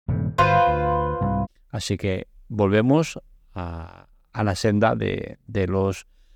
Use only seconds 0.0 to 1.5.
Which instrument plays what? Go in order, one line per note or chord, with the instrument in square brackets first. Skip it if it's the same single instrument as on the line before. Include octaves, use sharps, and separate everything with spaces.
[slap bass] D#1 G2 C3
[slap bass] G1 [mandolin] F4 B4 C5
[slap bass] D2
C2 G#2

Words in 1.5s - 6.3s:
Así que volvemos a, la senda de, los,